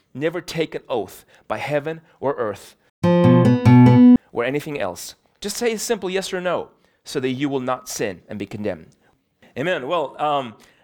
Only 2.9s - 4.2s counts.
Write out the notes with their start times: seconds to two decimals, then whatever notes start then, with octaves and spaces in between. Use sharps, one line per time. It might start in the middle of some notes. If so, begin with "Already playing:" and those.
3.03 F3
3.24 B2
3.45 B3
3.65 B2
3.86 B3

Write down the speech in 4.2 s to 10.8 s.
or anything else. Just say a simple yes or no so that you will not sin and be condemned. Amen. Well, um,